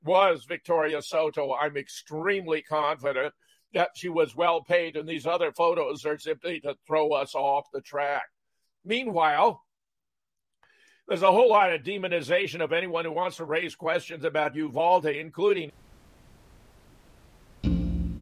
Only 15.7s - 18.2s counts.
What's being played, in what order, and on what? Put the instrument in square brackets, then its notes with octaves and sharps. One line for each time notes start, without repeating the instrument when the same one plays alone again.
[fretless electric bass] A1 D2 F3 D4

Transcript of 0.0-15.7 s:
was Victoria Soto. I'm extremely confident that she was well paid, and these other photos are simply to throw us off the track. Meanwhile, there's a whole lot of demonization of anyone who wants to raise questions about Uvalde, including